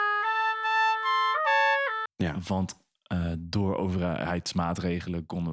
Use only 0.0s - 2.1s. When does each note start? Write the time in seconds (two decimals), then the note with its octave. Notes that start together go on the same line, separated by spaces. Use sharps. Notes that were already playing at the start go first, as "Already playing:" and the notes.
Already playing: G#4
0.23 A4 A5
0.64 A5
1.05 C6
1.36 D#5
1.46 C#5 A5
1.88 A4